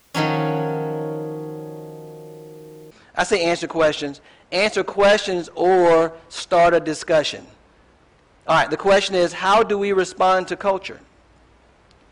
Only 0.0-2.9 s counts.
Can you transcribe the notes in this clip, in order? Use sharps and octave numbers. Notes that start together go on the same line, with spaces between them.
D#3 F3 F#3 C#4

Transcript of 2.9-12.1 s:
I say answer questions. Answer questions or start a discussion. All right, the question is, how do we respond to culture?